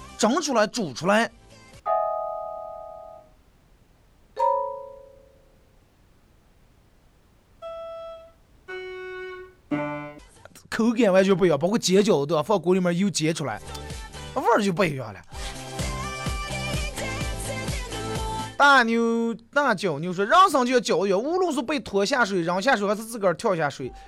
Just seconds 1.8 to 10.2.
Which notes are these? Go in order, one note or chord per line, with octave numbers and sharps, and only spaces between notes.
D#5 E5 F#5 G#5 D#6
A4 C5 C#5 A#5 B5
E5
F#4
D3 D4